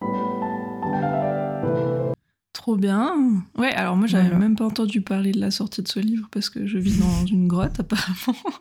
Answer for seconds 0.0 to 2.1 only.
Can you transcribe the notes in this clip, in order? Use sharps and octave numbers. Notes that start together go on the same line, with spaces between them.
A2 G3 B3 B5
A5
D3 G3 B3 A5
G5
F5
E5
D5
C3 E3 A3 B4
C5